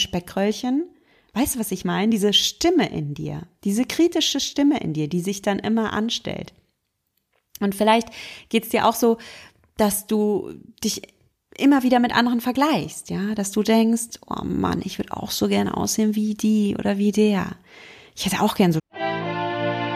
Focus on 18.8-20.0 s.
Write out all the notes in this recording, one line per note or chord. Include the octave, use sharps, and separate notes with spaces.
A2 E3 E4 G4
D4 F4
A#2 F3